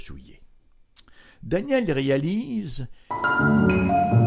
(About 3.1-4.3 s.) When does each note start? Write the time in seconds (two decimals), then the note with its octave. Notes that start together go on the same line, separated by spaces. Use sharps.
3.11 B5
3.24 F6
3.39 D2
3.57 F#2
3.70 D#7
3.89 F5
4.11 A#2